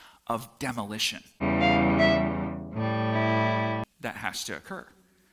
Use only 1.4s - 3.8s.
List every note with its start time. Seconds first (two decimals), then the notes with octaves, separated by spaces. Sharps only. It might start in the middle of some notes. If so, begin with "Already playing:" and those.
Already playing: E2 C#3 E3 G3
1.61 F5
1.98 E5
2.74 A2 G3
3.13 E4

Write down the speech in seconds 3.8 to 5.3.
that has to occur.